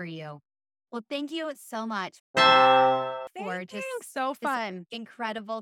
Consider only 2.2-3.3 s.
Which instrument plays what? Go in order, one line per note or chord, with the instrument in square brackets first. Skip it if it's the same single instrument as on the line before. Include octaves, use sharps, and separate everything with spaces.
[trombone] C3 [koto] C5 E5 A5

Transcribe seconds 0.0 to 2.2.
you. Well, thank you so much